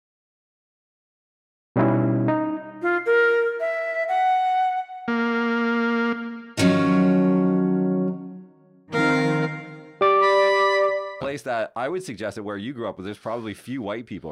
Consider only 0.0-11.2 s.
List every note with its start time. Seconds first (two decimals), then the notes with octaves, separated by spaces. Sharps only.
1.76 B2 G3 C#4 D#4 E4
2.28 D#4
2.82 F4
3.06 A#4
3.60 E5
4.08 F#5
5.08 A#3
6.57 D#3 F3 F#3 C#4
8.92 D#3 F3 C4 A#4 F5
10.01 G4 D5 D6
10.22 B5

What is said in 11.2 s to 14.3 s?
place that I would suggest that where you grew up, there's probably few white people,